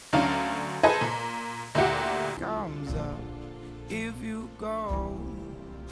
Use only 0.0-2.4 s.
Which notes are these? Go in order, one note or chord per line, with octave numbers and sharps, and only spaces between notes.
D2 F#3 C#4 D4 F5
G#4 A4 B4 C5 D#5 G#5
A#2
D2 A#2 E4 G4 F#5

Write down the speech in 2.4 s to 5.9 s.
comes up. If you go,